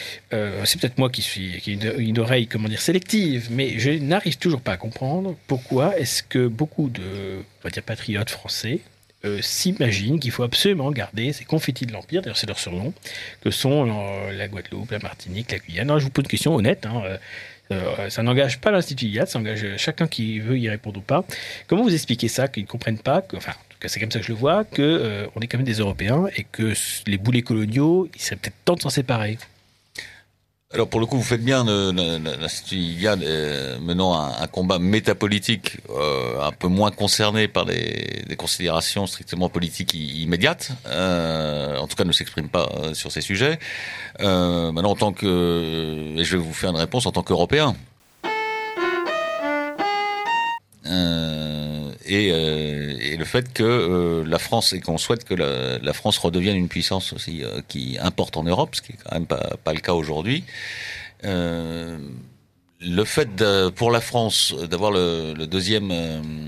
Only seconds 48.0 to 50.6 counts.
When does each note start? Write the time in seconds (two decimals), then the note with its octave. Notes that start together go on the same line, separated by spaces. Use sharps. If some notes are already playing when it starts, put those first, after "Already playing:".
48.23 A4
48.76 F4 F#4
49.06 D#5 E5
49.41 D4
49.78 G#4
50.25 A#5